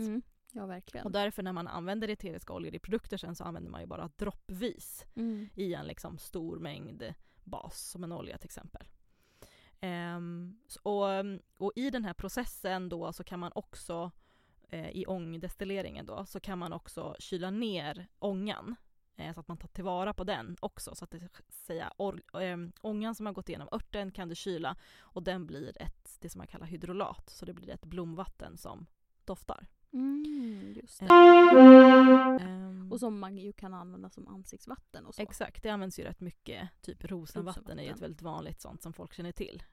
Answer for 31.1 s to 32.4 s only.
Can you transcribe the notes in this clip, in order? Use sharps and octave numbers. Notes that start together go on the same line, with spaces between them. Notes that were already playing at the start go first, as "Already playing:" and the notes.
Already playing: F4
C4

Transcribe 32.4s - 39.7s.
Ehm, Och som man ju kan använda som ansiktsvatten och så. Exakt, det används ju rätt mycket. Typ rosenvatten är ju ett väldigt vanligt sånt som folk känner till.